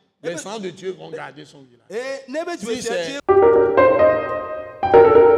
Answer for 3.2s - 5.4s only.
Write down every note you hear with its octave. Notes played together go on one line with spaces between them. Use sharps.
G4
A#4
A#4
C5
D#5
G5
A#4
A4
A#4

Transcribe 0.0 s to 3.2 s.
les sangs de Dieu vont garder son village. Eh, Si c'est